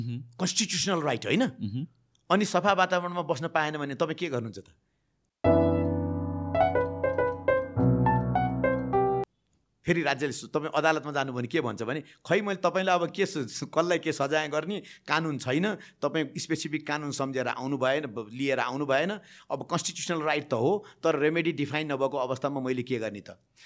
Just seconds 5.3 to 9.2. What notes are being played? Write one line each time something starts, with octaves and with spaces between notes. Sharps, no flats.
F#2 E3 B3 D4 E5
E5
F#5
B4
C5
B4
C5
C2 B2 F#3
A5
F#5
C5
G4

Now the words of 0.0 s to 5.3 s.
कन्स्टिट्युसनल राइट होइन? अनि सफा वातावरणमा बस्न पाएन भने तपाईँ के गर्नुहुन्छ त?